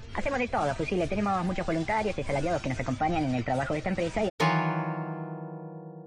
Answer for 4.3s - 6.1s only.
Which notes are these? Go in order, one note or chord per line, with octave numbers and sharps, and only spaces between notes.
D#3 E3 F#3 F4 C#5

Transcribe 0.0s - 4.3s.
Hacemos de todo, Fusile. Tenemos muchos voluntarios y asalariados que nos acompañan en el trabajo de esta empresa y